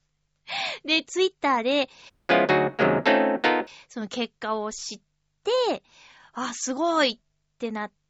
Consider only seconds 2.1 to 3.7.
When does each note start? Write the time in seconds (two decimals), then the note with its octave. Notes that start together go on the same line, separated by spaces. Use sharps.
2.29 F3 G#3 B3 C#4 E4 F4
2.49 D2 F#3 D#4 F#4 G#4
2.79 F#2 C3 D#3 F#3 G#3 A#3
3.06 A3 C4 C#4 D#4 F4 A4
3.44 B3 D#4 F4 A4 A#4